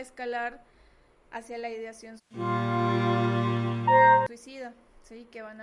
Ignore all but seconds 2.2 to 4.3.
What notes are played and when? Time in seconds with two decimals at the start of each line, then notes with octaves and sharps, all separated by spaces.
2.36 A#2 G3 F4
3.87 C5 A#5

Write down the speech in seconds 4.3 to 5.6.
suicida, ¿sí? Que van